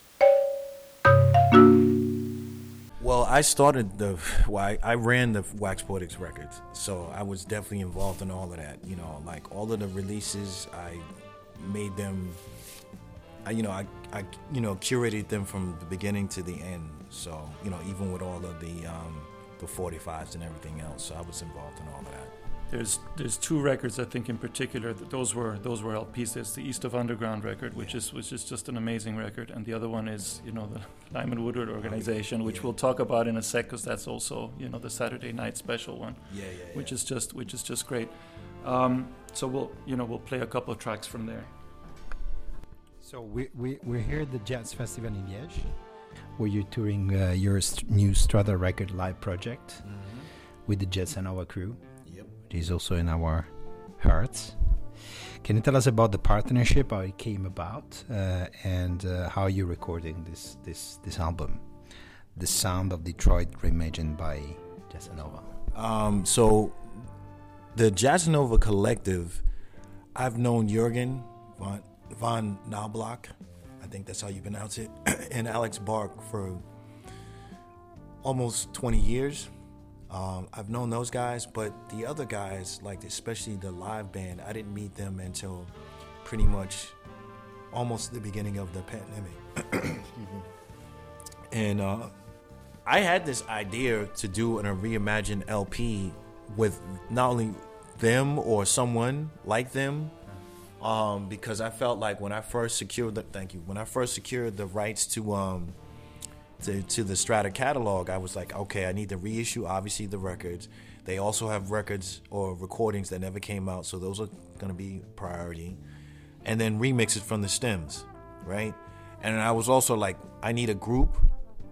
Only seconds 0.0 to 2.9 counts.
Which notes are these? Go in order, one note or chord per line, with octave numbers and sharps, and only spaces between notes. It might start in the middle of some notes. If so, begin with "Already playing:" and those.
C#5 D5 G5
G2 C3 C#5 D#6 G6
F5
A#3 D4 F#4 E6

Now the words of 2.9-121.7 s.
Well, I started the well, I, I ran the Wax Poetics records, so I was definitely involved in all of that. You know, like all of the releases, I made them. I, you know, I, I, you know, curated them from the beginning to the end. So, you know, even with all of the um, the 45s and everything else, so I was involved in all of that. There's there's two records I think in particular that those were those were LPs. There's the East of Underground record, which is which is just an amazing record, and the other one is you know the Lyman Woodard organization, which we'll talk about in a sec because that's also you know the Saturday night special one, Yeah, yeah, which is just which is just great. Um, so we'll you know we'll play a couple of tracks from there. So we, we, we're here at the Jazz Festival in Liège, where you're touring uh, your st- new Strata record live project with the Jazzanova crew, Is also in our hearts. Can you tell us about the partnership, how it came about, uh, and uh, how you're recording this, this, this album? The sound of Detroit reimagined by Jazzanova. Um, so the Jazzanova Collective, I've known Jurgen von, von Knoblauch, I think that's how you pronounce it, and Alex Barck for almost 20 years. Um, I've known those guys, but the other guys, like especially the live band, I didn't meet them until pretty much almost the beginning of the pandemic. and uh, I had this idea to do an, a reimagined LP with not only them or someone like them, um, because I felt like when I first secured the thank you when I first secured the rights to um to, to the Strata catalog, I was like, okay, I need to reissue obviously the records. They also have records or recordings that never came out, so those are going to be priority. And then remixes from the stems, right? And I was also like, I need a group